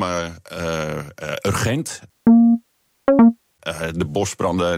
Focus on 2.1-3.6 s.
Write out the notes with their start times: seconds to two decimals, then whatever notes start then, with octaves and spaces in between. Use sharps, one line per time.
2.27 A#3
3.08 C#4
3.19 A#3